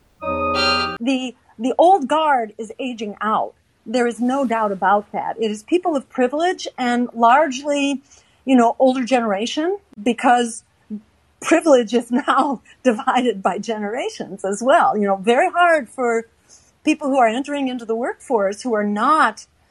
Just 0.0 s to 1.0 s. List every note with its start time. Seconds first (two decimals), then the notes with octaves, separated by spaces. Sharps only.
0.22 E2 F3 D#4 C#5 D#6
0.54 G4 F6